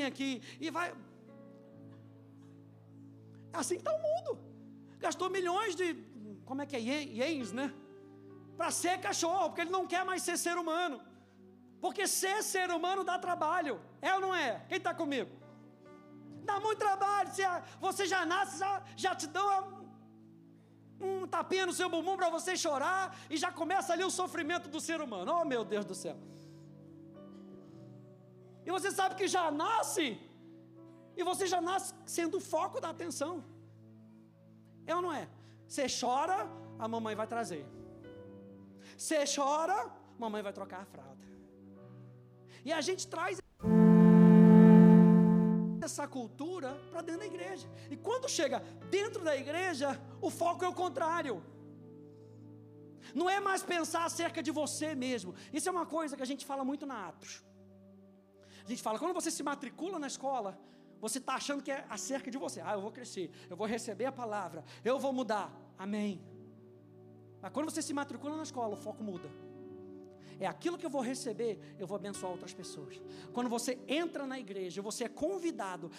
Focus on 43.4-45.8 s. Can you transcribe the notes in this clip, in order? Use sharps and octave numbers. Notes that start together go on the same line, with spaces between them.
F3 A3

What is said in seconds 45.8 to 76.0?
essa cultura para dentro da igreja. E quando chega dentro da igreja, o foco é o contrário. Não é mais pensar acerca de você mesmo. Isso é uma coisa que a gente fala muito na Atos. A gente fala, quando você se matricula na escola, você está achando que é acerca de você. Ah, eu vou crescer, eu vou receber a palavra, eu vou mudar. Amém. Mas quando você se matricula na escola, o foco muda. É aquilo que eu vou receber, eu vou abençoar outras pessoas. Quando você entra na igreja, você é convidado